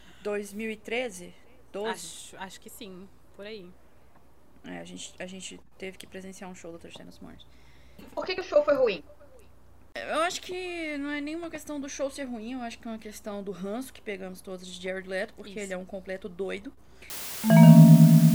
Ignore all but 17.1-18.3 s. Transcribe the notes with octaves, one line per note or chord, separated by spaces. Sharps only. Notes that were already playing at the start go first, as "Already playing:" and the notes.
A3
E3
A#3
D#3
C#4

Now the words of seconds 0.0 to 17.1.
2013? 12? Acho, acho que sim, por aí. É, a gente, a gente teve que presenciar um show do Third Seconds to Mars. Por que, que o show foi ruim? Eu acho que não é nenhuma questão do show ser ruim, eu acho que é uma questão do ranço que pegamos todos de Jared Leto, porque Isso. ele é um completo doido.